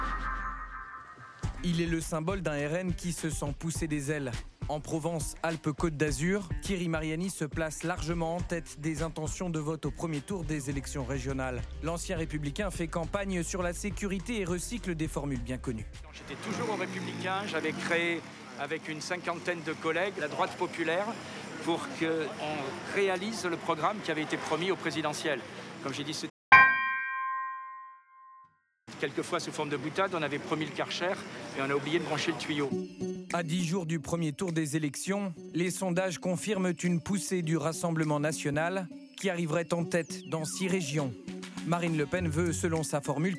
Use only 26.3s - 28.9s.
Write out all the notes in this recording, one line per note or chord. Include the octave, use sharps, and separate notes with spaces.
C6 G6 A#6 C#7 D7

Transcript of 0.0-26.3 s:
Il est le symbole d'un RN qui se sent pousser des ailes. En Provence, Alpes-Côte d'Azur, Thierry Mariani se place largement en tête des intentions de vote au premier tour des élections régionales. L'ancien républicain fait campagne sur la sécurité et recycle des formules bien connues. J'étais toujours au républicain, j'avais créé avec une cinquantaine de collègues la droite populaire pour qu'on réalise le programme qui avait été promis au présidentiel. Comme j'ai dit